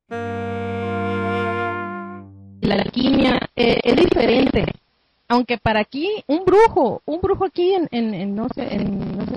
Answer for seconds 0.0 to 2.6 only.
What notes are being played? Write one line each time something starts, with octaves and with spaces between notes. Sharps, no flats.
G2 A#3
F4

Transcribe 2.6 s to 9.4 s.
Y la alquimia eh, es diferente aunque para aquí un brujo, un brujo aquí en, en, no sé, en, no sé